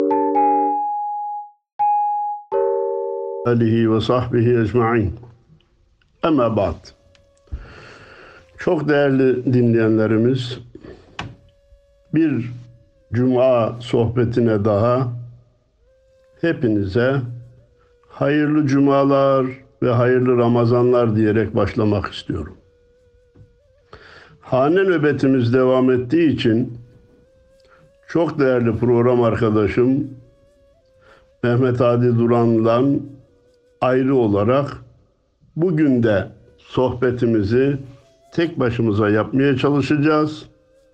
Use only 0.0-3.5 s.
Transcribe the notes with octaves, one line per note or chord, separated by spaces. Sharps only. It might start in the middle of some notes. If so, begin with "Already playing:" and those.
Already playing: D4 G4 A#4 C#5
A5
G#5
G#5
G4 A#4 C#5 A5